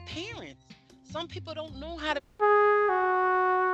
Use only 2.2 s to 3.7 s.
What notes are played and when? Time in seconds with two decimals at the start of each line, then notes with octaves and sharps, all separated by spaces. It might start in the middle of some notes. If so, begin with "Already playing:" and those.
2.41 G#4
2.89 F#4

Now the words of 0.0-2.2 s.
parents. Some people don't know how to